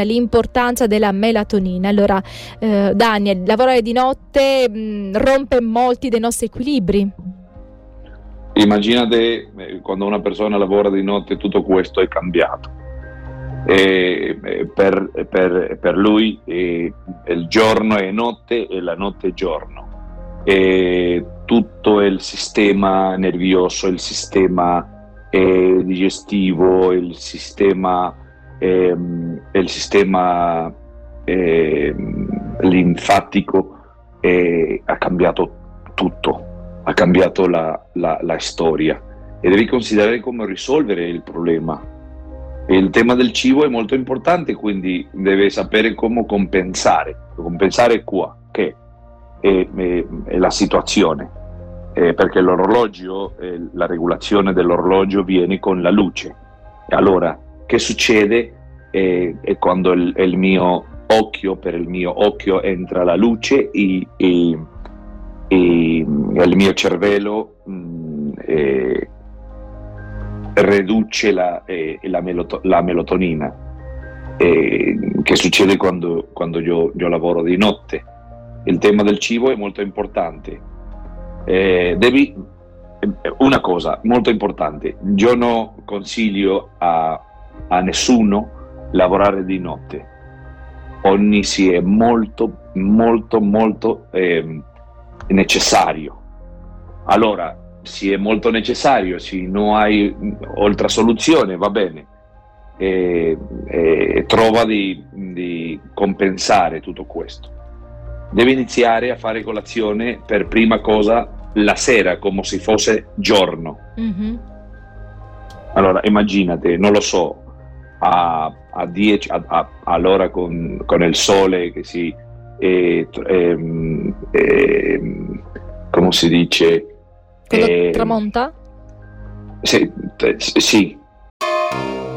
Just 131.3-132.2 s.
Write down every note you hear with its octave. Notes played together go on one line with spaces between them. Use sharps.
F4 D#5 C#6
C2 A#4